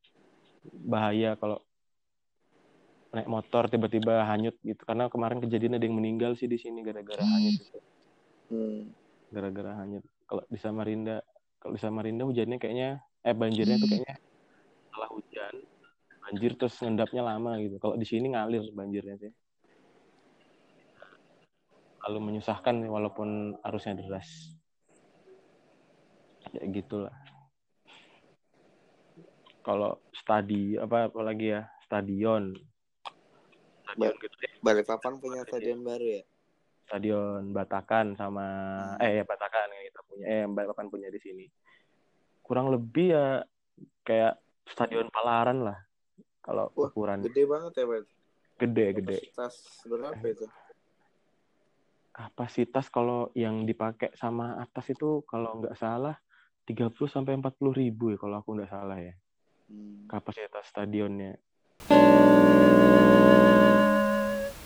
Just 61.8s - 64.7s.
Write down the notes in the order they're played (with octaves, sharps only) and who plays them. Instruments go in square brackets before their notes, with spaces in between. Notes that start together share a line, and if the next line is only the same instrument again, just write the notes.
[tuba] B1 [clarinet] G#3 [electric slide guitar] D4 [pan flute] C#5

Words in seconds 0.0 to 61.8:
bahaya kalau naik motor tiba-tiba hanyut gitu karena kemarin kejadian ada yang meninggal sih di sini gara-gara hanyut Hmm. gara-gara hanyut. Kalau di Samarinda, kalau di Samarinda hujannya kayaknya eh banjirnya tuh kayaknya setelah hujan banjir terus ngendapnya lama gitu. Kalau di sini ngalir banjirnya sih. Lalu menyusahkan nih, walaupun arusnya deras. Ya gitulah. Kalau stadi apa apalagi ya stadion. Stadion gede Balikpapan punya stadion baru ya. Stadion Batakan sama eh ya Batakan yang kita punya eh yang Batakan punya di sini kurang lebih ya kayak stadion Palaran lah kalau Wah, ukuran Gede banget ya, Bang. gede gede Kapasitas berapa itu? kapasitas kalau yang dipakai sama atas itu kalau nggak salah 30 sampai 40 ribu ya kalau aku nggak salah ya Hmm. kapasitas stadionnya